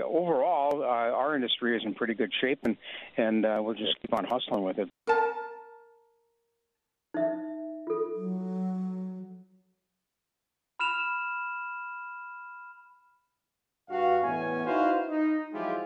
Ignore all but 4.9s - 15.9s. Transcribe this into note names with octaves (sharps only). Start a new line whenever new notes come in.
A#4 A5
D#4 E5
F4 A4
F#3
B5 F6 E7 F7
G2 F#4 F5
E2 A2 B3 C#4 G#5
D#4 E4 F#4 B4 C5 F5
D#4
F3 F#3 G#3 E4 F4 G4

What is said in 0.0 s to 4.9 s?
overall, uh, our industry is in pretty good shape, and and uh, we'll just keep on hustling with it.